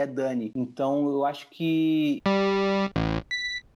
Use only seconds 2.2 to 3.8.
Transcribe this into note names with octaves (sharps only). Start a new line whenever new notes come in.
G3
A1
B6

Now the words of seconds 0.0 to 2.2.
Dani. Então eu acho que.